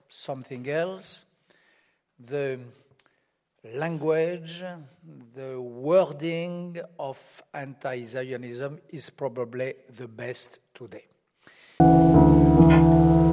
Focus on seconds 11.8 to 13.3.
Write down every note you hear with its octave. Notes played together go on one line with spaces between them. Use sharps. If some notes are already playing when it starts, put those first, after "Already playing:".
Already playing: D2 C#3 E3 F#5
D2
E3